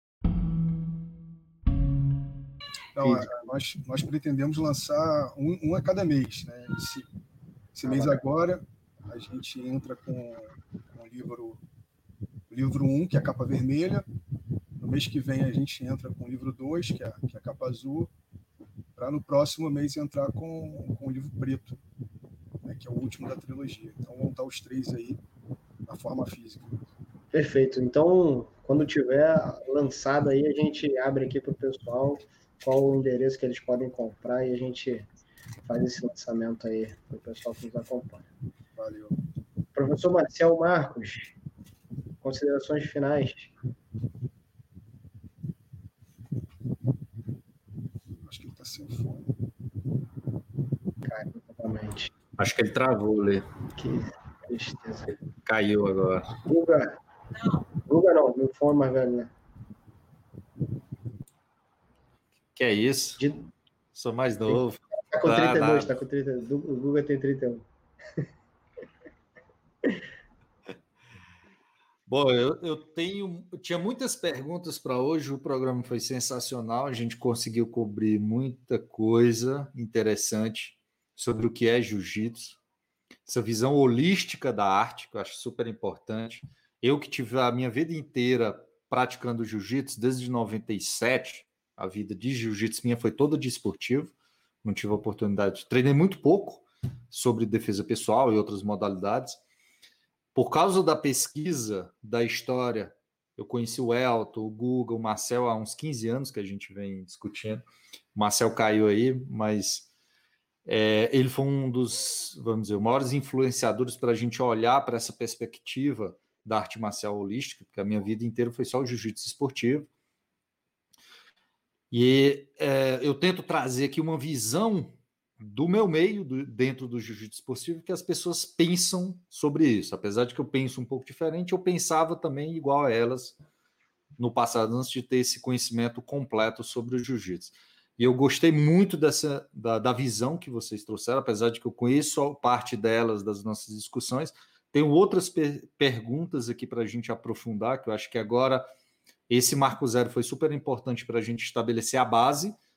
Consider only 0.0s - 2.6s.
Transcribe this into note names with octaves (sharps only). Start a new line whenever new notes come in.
E3
C#3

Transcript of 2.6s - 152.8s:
Não, é, nós, nós pretendemos lançar um, um a cada mês. Né? Esse, esse ah, mês agora, a gente entra com, com o livro livro 1, um, que é a capa vermelha. No mês que vem a gente entra com o livro 2, que é, que é a capa azul, para no próximo mês entrar com, com o livro preto, né, que é o último da trilogia. Então vão estar os três aí na forma física. Perfeito. Então, quando tiver lançado aí, a gente abre aqui para o pessoal qual o endereço que eles podem comprar e a gente faz esse lançamento aí para o pessoal que nos acompanha. Valeu. Professor Marcel Marcos, considerações finais. Acho que ele está sem fone. Caiu totalmente. Acho que ele travou, Lê. Que tristeza. Caiu agora. Guga. Não. Guga não, meu fone mais velho, né? Que é isso? De... Sou mais novo. Tá com 32, tá com 32. O Guga tem 31. Bom, eu, eu tenho. Eu tinha muitas perguntas para hoje, o programa foi sensacional, a gente conseguiu cobrir muita coisa interessante sobre o que é jiu-jitsu, essa visão holística da arte, que eu acho super importante. Eu que tive a minha vida inteira praticando jiu-jitsu desde 97, A vida de jiu-jitsu minha foi toda de esportivo, não tive a oportunidade, treinei muito pouco sobre defesa pessoal e outras modalidades. Por causa da pesquisa da história, eu conheci o Elton, o Google, o Marcel há uns 15 anos que a gente vem discutindo. O Marcel caiu aí, mas é, ele foi um dos, vamos dizer, maiores influenciadores para a gente olhar para essa perspectiva da arte marcial holística, porque a minha vida inteira foi só o jiu-jitsu esportivo. E é, eu tento trazer aqui uma visão do meu meio, do, dentro do jiu-jitsu esportivo, que as pessoas pensam sobre isso. Apesar de que eu penso um pouco diferente, eu pensava também igual a elas no passado, antes de ter esse conhecimento completo sobre o jiu-jitsu. E eu gostei muito dessa da, da, visão que vocês trouxeram, apesar de que eu conheço parte delas das nossas discussões, tenho outras per perguntas aqui para a gente aprofundar, que eu acho que agora esse marco zero foi super importante para a gente estabelecer a base,